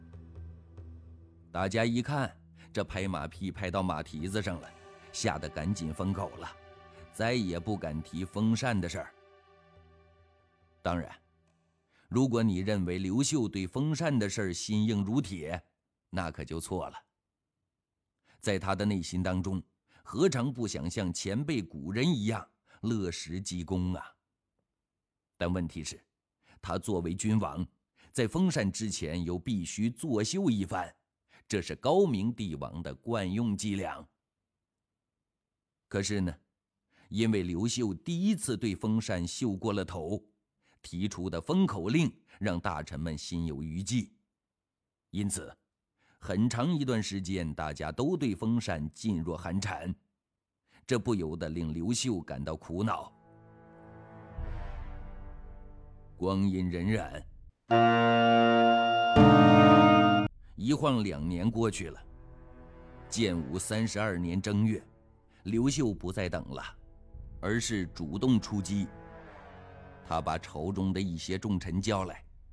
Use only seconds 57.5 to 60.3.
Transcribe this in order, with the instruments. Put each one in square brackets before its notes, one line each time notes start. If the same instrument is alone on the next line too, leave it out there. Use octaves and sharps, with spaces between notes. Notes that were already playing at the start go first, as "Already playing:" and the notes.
[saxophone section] A#2 [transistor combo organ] F5
[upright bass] G#2 B2 [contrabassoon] D3 [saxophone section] D#4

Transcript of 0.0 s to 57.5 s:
大家一看，这拍马屁拍到马蹄子上了。吓得赶紧封口了，再也不敢提封禅的事儿。当然，如果你认为刘秀对封禅的事儿心硬如铁，那可就错了。在他的内心当中，何尝不想像前辈古人一样乐实积功啊？但问题是，他作为君王，在封禅之前又必须作秀一番，这是高明帝王的惯用伎俩。可是呢，因为刘秀第一次对封禅秀过了头，提出的封口令让大臣们心有余悸，因此，很长一段时间大家都对封禅噤若寒蝉，这不由得令刘秀感到苦恼。光阴荏苒，